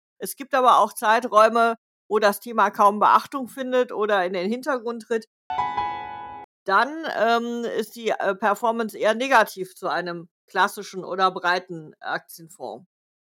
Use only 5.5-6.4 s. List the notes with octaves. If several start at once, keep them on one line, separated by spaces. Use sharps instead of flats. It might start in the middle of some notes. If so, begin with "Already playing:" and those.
Already playing: F#5 A5
G#5 B5
G#5 B5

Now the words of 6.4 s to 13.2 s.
dann ähm, ist die Performance eher negativ zu einem klassischen oder breiten Aktienfonds.